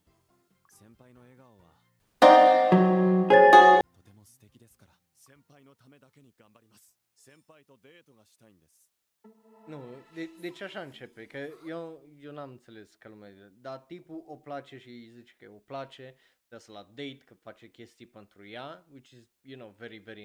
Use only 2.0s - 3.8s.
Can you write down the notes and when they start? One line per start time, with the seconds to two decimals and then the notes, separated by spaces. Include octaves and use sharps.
2.22 C4 D#4 D5 F#5
2.72 F#3
3.30 G#4 C5 C#5 A6
3.53 F#4 G#4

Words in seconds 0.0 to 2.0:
先輩の笑顔は